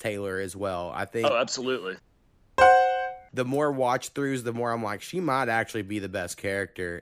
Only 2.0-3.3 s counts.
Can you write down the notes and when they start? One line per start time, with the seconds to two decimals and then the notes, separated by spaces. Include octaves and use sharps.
2.58 C5 F#5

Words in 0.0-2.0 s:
Taylor as well. I think oh, absolutely.